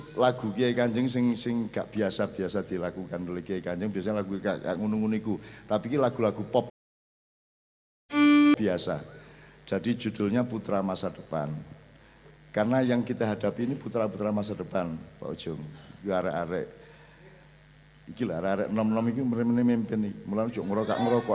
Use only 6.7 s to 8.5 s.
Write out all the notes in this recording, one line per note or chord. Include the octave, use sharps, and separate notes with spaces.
D4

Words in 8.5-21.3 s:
biasa. Jadi judulnya Putra Masa Depan. Karena yang kita hadapi ini putra-putra masa depan, Pak Ujung. Iki arek-arek iki lah arek nom-nom iki mrene mimpin iki. Mulane ojo ngerokok-ngerokok